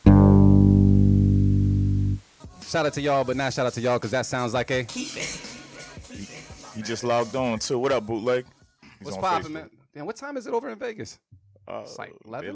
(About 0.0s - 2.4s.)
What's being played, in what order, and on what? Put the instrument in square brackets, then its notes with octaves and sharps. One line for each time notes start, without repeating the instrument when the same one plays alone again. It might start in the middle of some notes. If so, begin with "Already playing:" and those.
[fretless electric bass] G1 G2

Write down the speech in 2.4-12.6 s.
shout out to y'all, but not shout out to y'all because that sounds like a Keep it. You just logged on too. What up, bootleg? He's what's on popping, man. Damn, what time is it over in Vegas? Uh, It's like 11?